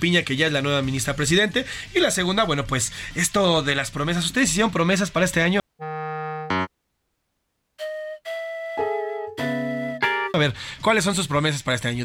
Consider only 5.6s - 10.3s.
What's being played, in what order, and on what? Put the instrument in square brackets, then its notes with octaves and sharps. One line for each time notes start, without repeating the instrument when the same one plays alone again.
[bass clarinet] D#3
[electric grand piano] F#2
[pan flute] D#5
E5
[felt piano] G#4 A4 G#5
[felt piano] C#3 B3 A6 [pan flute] E5
[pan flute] G4 [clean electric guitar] G#4 A#4 D5 [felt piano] G#6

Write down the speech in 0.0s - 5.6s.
Piña, que ya es la nueva ministra presidente. Y la segunda, bueno, pues esto de las promesas. Ustedes hicieron promesas para este año.